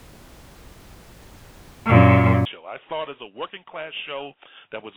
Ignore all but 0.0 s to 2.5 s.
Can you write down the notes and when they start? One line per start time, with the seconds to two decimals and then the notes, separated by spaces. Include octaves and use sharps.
1.86 F#2 A#2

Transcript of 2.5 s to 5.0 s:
Show. I saw it as a working class show that was